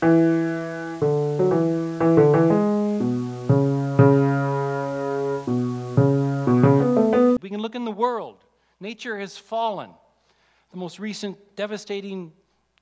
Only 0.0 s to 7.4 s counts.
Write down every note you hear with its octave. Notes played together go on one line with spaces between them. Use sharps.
E3
D3
F#3
E3
E3
D3
E3
G#3
B2
C#3
C#3
B2
C#3
B2
C#3
B3
A3
B3